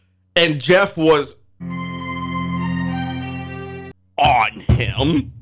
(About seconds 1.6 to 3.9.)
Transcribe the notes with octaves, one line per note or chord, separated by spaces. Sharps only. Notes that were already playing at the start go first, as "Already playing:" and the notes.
Already playing: F2 C3 F3
C6
C6
A#5
G5
G4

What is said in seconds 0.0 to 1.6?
And Jeff was